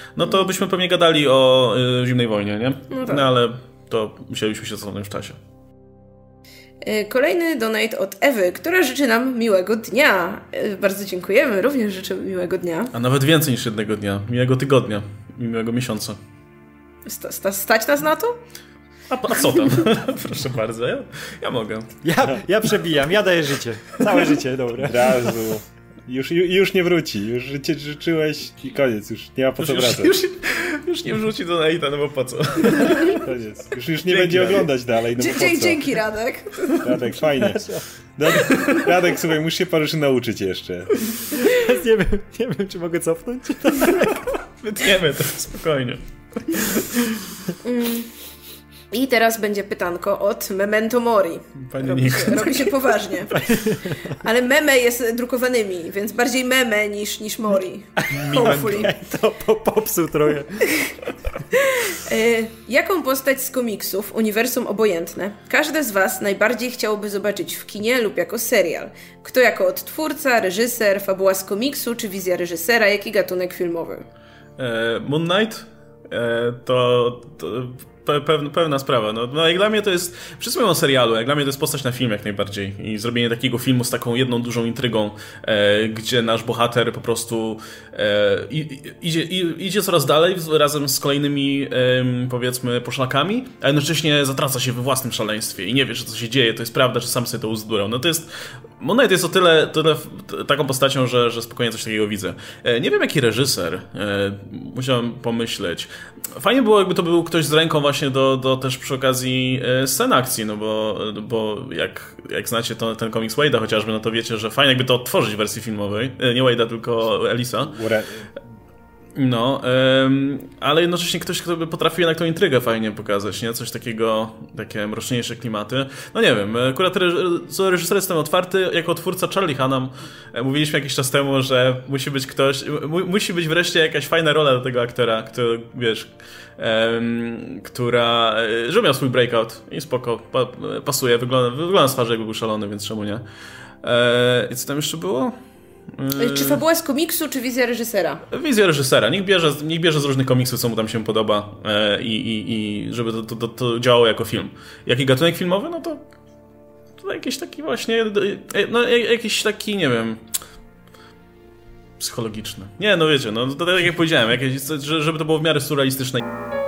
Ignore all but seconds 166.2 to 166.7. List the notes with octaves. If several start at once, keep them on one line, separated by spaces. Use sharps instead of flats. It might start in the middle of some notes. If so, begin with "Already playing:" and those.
Already playing: A#1 A#2 G#3 B3
C#5